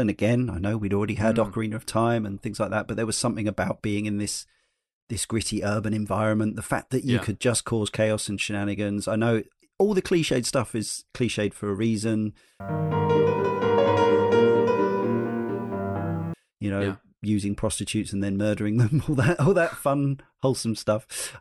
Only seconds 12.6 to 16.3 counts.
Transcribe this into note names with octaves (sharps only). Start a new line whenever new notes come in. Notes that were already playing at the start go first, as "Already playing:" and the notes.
Already playing: G2
D#3
G#2 A#4
A#4
G3
B4
G3
B4
G#2 A#4
C#5
G#2 B4
A#4
G3
A#2 A#4
G3
B4
G3
A#2
A#2
G3
G2
E3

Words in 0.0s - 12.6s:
And again, I know we'd already had Mm. Ocarina of Time and things like that, but there was something about being in this this gritty urban environment. The fact that you Yeah. could just cause chaos and shenanigans. I know all the cliched stuff is cliched for a reason.